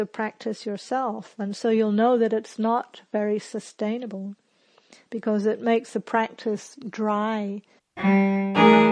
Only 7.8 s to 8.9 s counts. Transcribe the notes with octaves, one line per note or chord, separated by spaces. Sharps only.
G3
E3 A3 D4 G#4 A#4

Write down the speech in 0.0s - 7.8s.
of practice yourself, and so you'll know that it's not very sustainable because it makes the practice dry,